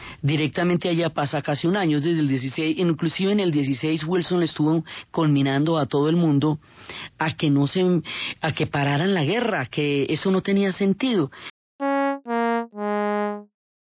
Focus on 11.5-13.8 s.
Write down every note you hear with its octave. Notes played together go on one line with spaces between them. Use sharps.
C#4
A#3
G#3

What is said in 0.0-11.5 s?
directamente allá pasa casi un año, desde el 16, inclusive en el 16 Wilson estuvo culminando a todo el mundo a que no se, a que pararan la guerra, que eso no tenía sentido.